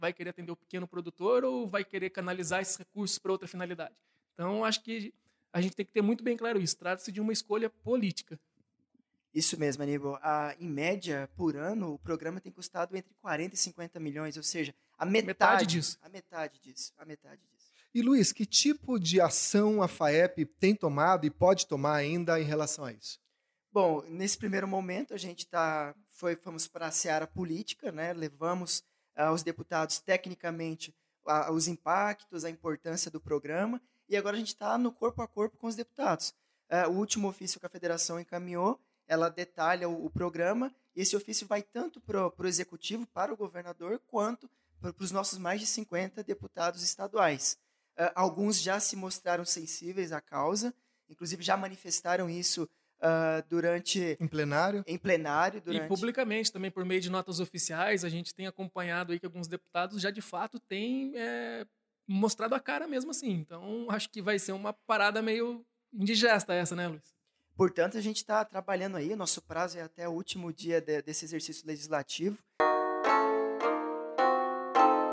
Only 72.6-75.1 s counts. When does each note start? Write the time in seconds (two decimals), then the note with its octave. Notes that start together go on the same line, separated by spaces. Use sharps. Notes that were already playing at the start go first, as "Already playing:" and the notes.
Already playing: D#3 A#3 D#4 F#4
73.04 A3 C#4 F4 A4
73.60 F3 A#3 D#4
74.18 F3 C4 F#4
74.75 F3 C4 D#4 A4